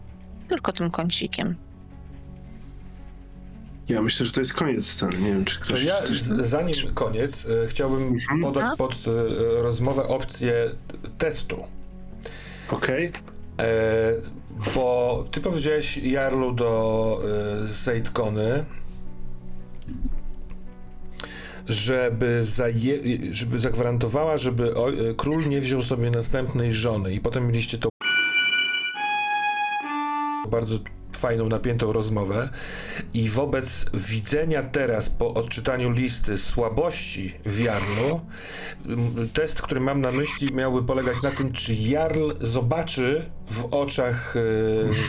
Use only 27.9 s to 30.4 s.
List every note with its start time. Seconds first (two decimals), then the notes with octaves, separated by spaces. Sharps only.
28.02 F#6 D7
28.96 G#5
29.82 D4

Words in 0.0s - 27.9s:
Tylko tym kącikiem. Ja myślę, że to jest koniec sceny. Nie wiem, czy To ktoś... ja, coś... z- zanim koniec, e, chciałbym Mhm. podać A? pod e, rozmowę opcję testu. Okej. E, bo ty powiedziałeś Jarlu do e, Sejtkony, żeby, zaje, żeby zagwarantowała, żeby o, e, król nie wziął sobie następnej żony i potem mieliście tą